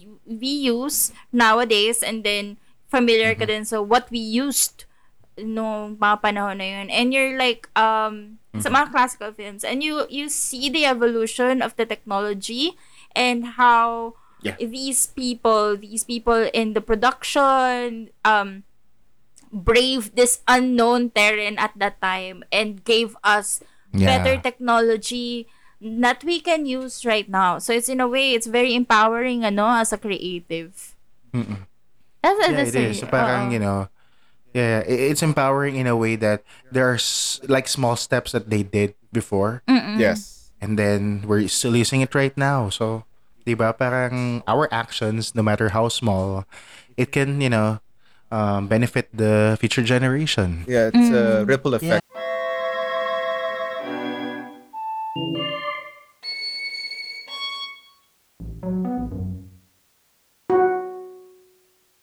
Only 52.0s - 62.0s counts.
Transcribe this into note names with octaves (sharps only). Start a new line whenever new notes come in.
C5 E5 C#6 G#6 A#6
B2 B3 D4 G5 G#6
A5
C#3 E3 F7
D5 C6
C#7
C#6
A1
F#3
B3
A1
F#2
F#4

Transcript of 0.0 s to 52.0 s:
we use nowadays and then familiar ka din so what we used nung mga panahon na yun. And you're like, um, sa mga classical films, and you you see the evolution of the technology and how Yeah. these people, these people in the production, um, braved this unknown terrain at that time and gave us Yeah. better technology that we can use right now. So it's in a way, it's very empowering, ano, as a creative. Mm-mm. That's, yeah, that's it is. So parang, oo. you know, yeah, it's empowering in a way that there are s- like small steps that they did before, Yes. And then we're still using it right now. So, diba, parang our actions, no matter how small, it can, you know, um, benefit the future generation. Yeah, it's a ripple effect.